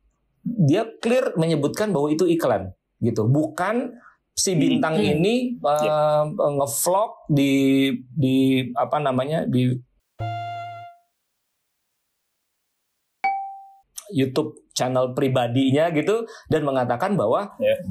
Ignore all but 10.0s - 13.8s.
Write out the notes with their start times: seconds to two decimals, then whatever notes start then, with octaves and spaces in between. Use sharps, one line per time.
10.20 A2 F5
13.24 G5